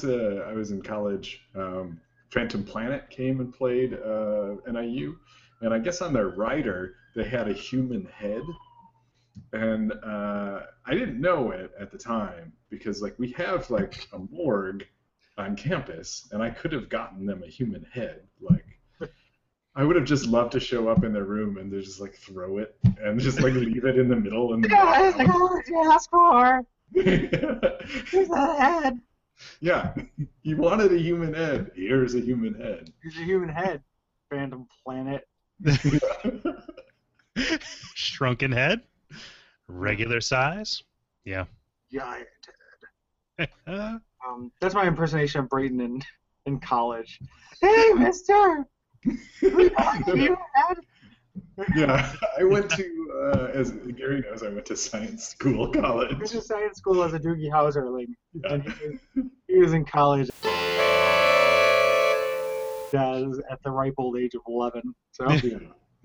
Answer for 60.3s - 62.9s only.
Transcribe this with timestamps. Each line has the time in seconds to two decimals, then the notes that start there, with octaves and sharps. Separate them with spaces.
60.45 A4 C5
60.78 C#5 D5 E5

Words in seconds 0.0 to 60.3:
uh, I was in college, um, Phantom Planet came and played uh, NIU, and I guess on their writer they had a human head, and uh, I didn't know it at the time because like we have like a morgue on campus, and I could have gotten them a human head, like. I would have just loved to show up in their room and they just like throw it and just like leave it in the middle and Guys, like, what did you ask for? Here's the head. Yeah, you wanted a human head. Here's a human head. Here's a human head. Phantom Planet. shrunken head, regular size. Yeah. Giant. Uh, Um, that's my impersonation of Brayden in, in college. Hey, mister! you had yeah, I went to, uh, as Gary knows, I went to science school college. went to science school as a Doogie Hauserling, Yeah. and he was, he was in college